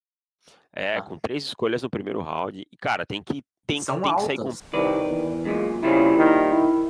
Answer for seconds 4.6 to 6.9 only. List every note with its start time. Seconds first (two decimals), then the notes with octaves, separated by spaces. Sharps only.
4.74 C2 D#3 B4 D5
5.06 E2
5.45 F#2 A#2 G#3
5.83 A#2 C#3 G3 C4 E4
6.17 D#3
6.51 E4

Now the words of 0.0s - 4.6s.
É, Ah. com três escolhas no primeiro round. E, cara, tem que, tem, São tem que sair com altas.